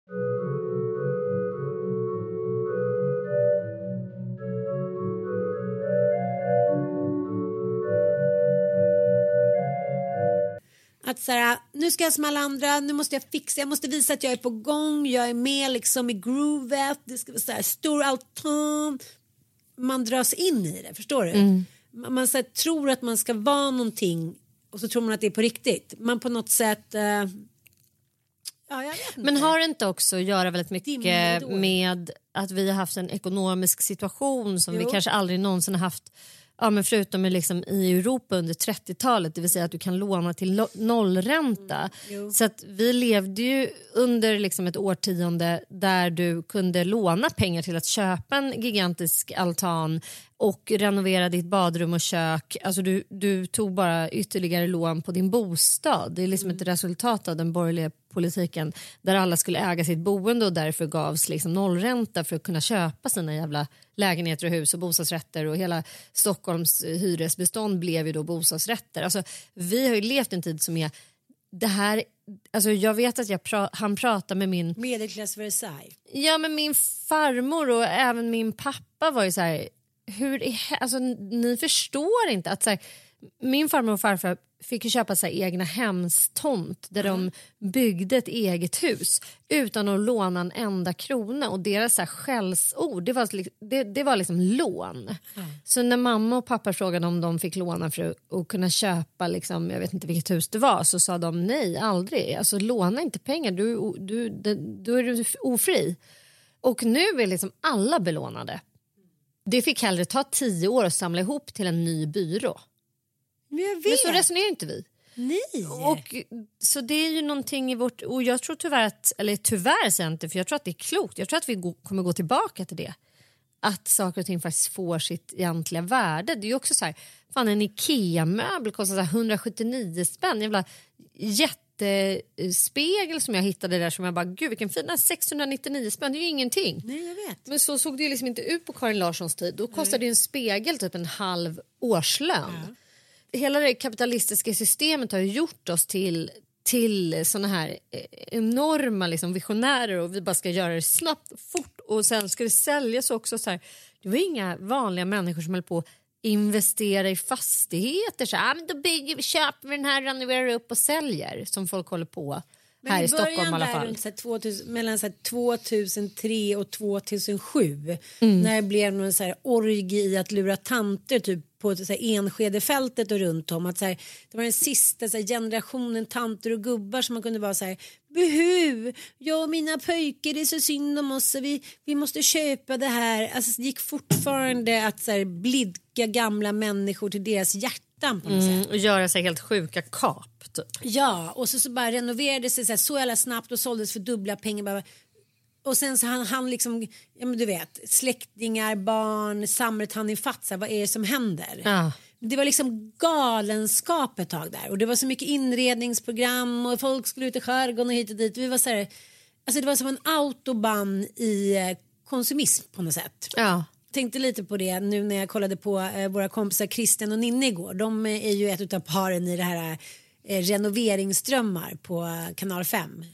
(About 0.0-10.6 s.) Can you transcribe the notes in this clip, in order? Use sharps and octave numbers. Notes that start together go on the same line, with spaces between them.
B2 F#3 G#4 B4
C#3 F3 F#4 A4
B2 F#3
C#3 F#3 G#4 B4
A2 F#3
C#3 F#3 F#4 A4
B2 F#3
A2 F3 F#4 A4
B2 F#3
B2 F#3 G#4 B4
C#3 F#3
B2 F#3 B4 D5
A2 F#3
B2 F#3
B2 F#3
B2 F#3 A4 C#5
C#3 F#3 F#4 A4
A2 F#3 F#4 A4
A2 F#3 G#4 B4
B2 F#3 A4 C#5
B2 F#3 B4 D5
B2 F#3 C#5 F5
B2 F#3 B4 D5
C#3 F3 D4 F#4
A2 F#3
A2 F#3 F#4 A4
B2 F#3
A2 F3 B4 D5
C#3 F#3 B4 D5
C#3 F#3
A2 F#3 B4 D5
B2 F#3
B2 F#3 B4 D5
C#3 F3 C#5 F5
C#3 F#3
A2 F3 B4 D5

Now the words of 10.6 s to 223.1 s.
Att så här, nu ska jag som alla andra, nu måste jag fixa, jag måste visa att jag är på gång, jag är med liksom i groovet, det ska vara så här, stor altan. Man dras in i det, förstår du? Man, man så här, tror att man ska vara någonting och så tror man att det är på riktigt. Man på något sätt, eh, ja. Men har det inte också att göra väldigt mycket med att vi har haft en ekonomisk situation som vi Jo. kanske aldrig någonsin har haft Ja, men förutom liksom i Europa under 30-talet, det vill säga att du kan låna till nollränta. Så att vi levde ju under liksom ett årtionde där du kunde låna pengar till att köpa en gigantisk altan och renovera ditt badrum och kök. Alltså du, du tog bara ytterligare lån på din bostad. Det är liksom ett resultat av den borgerliga politiken där alla skulle äga sitt boende och därför gavs liksom nollränta för att kunna köpa sina jävla lägenheter och hus och bostadsrätter och hela Stockholms hyresbestånd blev ju då bostadsrätter. Alltså, vi har ju levt en tid som är det här, alltså jag vet att jag pra- han pratar med min Medelklass Versailles. Ja men min farmor och även min pappa var ju så här, hur är, alltså, ni förstår inte att så här, min farmor och farfar fick ju köpa så här, egna hemstomt där de byggde ett eget hus utan att låna en enda krona och deras så här, skällsord det var, det, det var liksom lån. Så när mamma och pappa frågade om de fick låna för att, att kunna köpa, liksom, jag vet inte vilket hus det var, så sa de nej, aldrig. Alltså låna inte pengar, du, du, du, då är du ofri. Och nu är liksom alla belånade. Det fick hellre ta tio år att samla ihop till en ny byrå. Men jag vet. Men så resonerar inte vi. Nej. Och, så det är ju någonting i vårt... Och jag tror tyvärr att... Eller tyvärr säger jag inte, för jag tror att det är klokt. Jag tror att vi gå, kommer gå tillbaka till det. Att saker och ting faktiskt får sitt egentliga värde. Det är ju också så här, fan en IKEA-möbel kostar så här 179 spänn. Jävla jättespegel som jag hittade där som jag bara, gud vilken fin, 699 spänn, det är ju ingenting. Nej, jag vet. Men så såg det ju liksom inte ut på Karin Larssons tid. Då kostade ju en spegel typ en halv årslön. Hela det kapitalistiska systemet har ju gjort oss till till såna här eh, enorma liksom, visionärer och vi bara ska göra det snabbt och fort och sen ska det säljas också. Så här. Det var inga vanliga människor som höll på investera i fastigheter. Så, ah, men då bygger köper vi den här, renoverar upp och säljer som folk håller på här i, Stockholm i alla fall. Runt, så här, 2000, mellan så här, 2003 och 2007 mm. när det blev någon så här, orgie i att lura tanter typ på så här, Enskedefältet och runt om. Att, så här, det var den sista så här, generationen tanter och gubbar som man kunde vara så här Behu, jag och mina pojkar det är så synd om oss vi, vi måste köpa det här. Alltså, det gick fortfarande att så här, blidka gamla människor till deras hjärtan på något mm, sätt. Och göra sig helt sjuka kap. Typ. Ja, och så, så bara renoverades det så, här, så jävla snabbt och såldes för dubbla pengar. Bara, och sen så han, han liksom, ja men du vet, släktingar, barn, samhället han ifatt, vad är det som händer? Ja. Det var liksom galenskap ett tag där och det var så mycket inredningsprogram och folk skulle ut i skärgården och hit och dit. Vi var så här, alltså det var som en autobahn i eh, konsumism på något sätt. Ja. Tänkte lite på det nu när jag kollade på eh, våra kompisar Christian och Ninni igår. De är ju ett av paren i det här eh, renoveringsströmmar på eh, kanal 5.